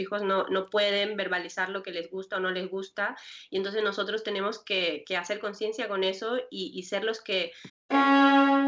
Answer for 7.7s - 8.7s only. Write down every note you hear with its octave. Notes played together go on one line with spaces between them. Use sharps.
C#4